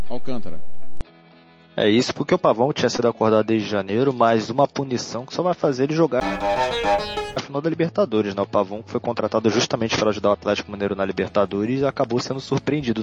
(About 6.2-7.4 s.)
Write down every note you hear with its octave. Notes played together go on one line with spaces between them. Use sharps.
F#2
G2
B2
A#3
G2
G#3
G#4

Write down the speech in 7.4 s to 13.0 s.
a final da Libertadores, né? O Pavão foi contratado justamente para ajudar o Atlético Mineiro na Libertadores acabou sendo surpreendido,